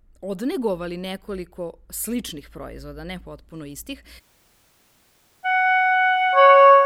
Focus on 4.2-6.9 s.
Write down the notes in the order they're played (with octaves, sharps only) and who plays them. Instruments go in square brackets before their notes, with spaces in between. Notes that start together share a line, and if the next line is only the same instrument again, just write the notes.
[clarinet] F#5
[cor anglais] C#5